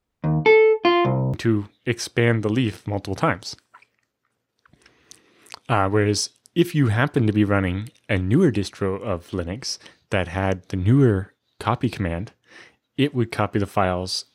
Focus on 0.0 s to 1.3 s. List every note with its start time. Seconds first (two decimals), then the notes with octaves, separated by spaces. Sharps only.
0.24 D#2
0.46 A4
0.85 F4
1.05 C2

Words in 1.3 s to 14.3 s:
to expand the leaf multiple times. Uh, whereas if you happen to be running a newer distro of Linux that had the newer copy command, it would copy the files